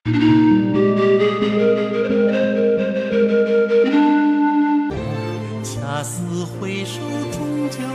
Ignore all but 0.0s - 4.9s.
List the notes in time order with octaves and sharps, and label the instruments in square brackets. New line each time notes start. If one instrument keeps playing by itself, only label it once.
[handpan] A#2 [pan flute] D#4
[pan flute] D4
D#4
[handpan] C3
G3
[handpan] G#3 [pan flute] G4
[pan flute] G4
G#4
[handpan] G#3 C4 [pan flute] G#4
[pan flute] A#4
G#4
A#4
C5
[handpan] G#3 C4 [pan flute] A#4
[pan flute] D5
C5
[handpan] G#3
[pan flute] A#4
[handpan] G3 [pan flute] C5
[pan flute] C5
[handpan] G#3 [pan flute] A#4
[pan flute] A#4
A#4
A#4
C4
D4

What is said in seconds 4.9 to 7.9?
恰似回首，终究